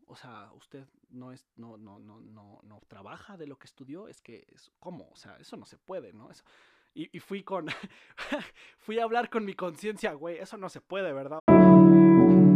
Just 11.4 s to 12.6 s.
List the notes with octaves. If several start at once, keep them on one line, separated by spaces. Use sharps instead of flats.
D3 F#3 E4
D3 F#3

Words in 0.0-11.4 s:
O sea, usted no es, no, no, no, no, no trabaja de lo que estudió, es que, es, ¿cómo? O sea, eso no se puede, ¿no? Eso. Y, y fui con, fui a hablar con mi conciencia, güey, eso no se puede, ¿verdad?